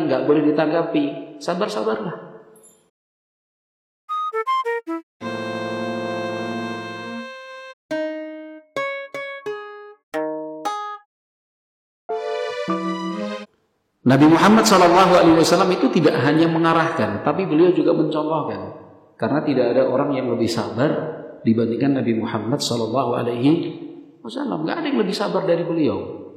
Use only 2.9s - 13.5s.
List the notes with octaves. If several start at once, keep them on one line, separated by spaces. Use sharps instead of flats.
D#6
A4
C6
A#4
E4
A2 F3 A#3 C5
D#4
C#5
C#5
G#4
D#3
G#4
A4 B4 D5 F5
F#3 E4 B5 D6
G#3 C5 D#5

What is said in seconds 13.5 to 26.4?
Nabi Muhammad SAW itu tidak hanya mengarahkan, tapi beliau juga mencontohkan, karena tidak ada orang yang lebih sabar dibandingkan Nabi Muhammad SAW. Nggak ada yang lebih sabar dari beliau.